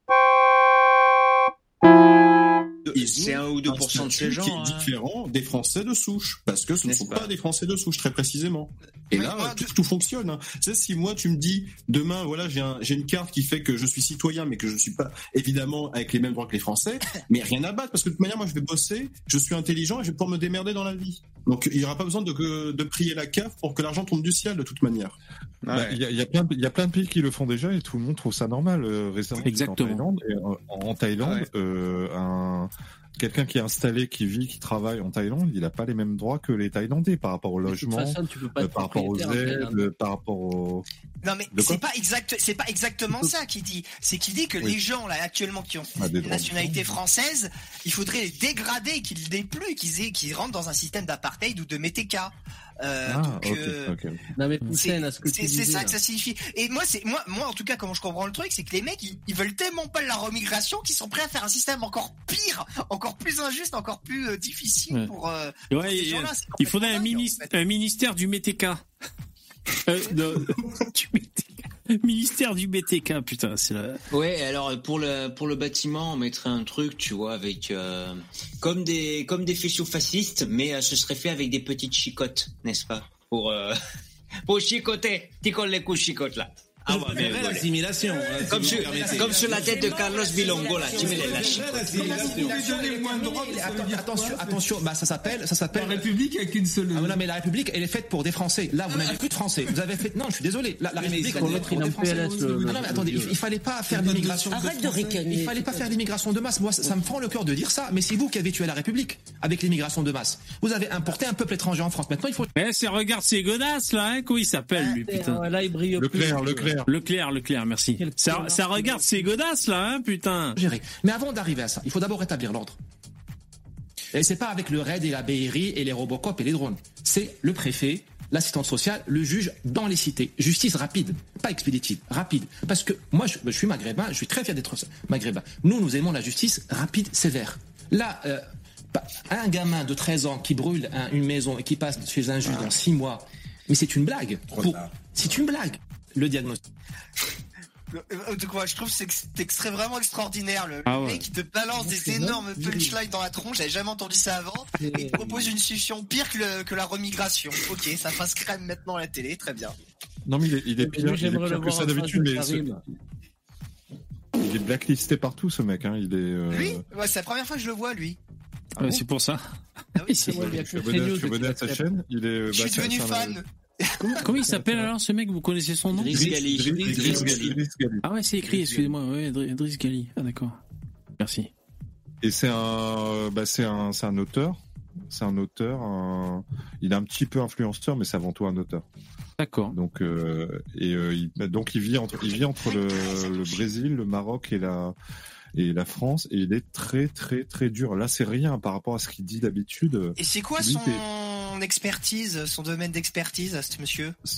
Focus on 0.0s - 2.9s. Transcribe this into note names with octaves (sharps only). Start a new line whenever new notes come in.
C5 G5 C#6
F3 E4 G#5